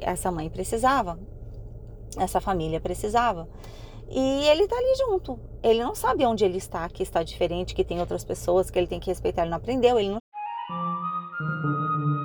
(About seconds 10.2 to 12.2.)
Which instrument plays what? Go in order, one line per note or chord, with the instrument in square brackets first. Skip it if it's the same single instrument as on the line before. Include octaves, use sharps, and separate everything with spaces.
[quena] G#5
A#5
B5
[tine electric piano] F3 [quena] D6
[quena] D#6
F6
[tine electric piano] D#3
F3
[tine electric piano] D3 [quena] D#6
[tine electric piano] D#3
D3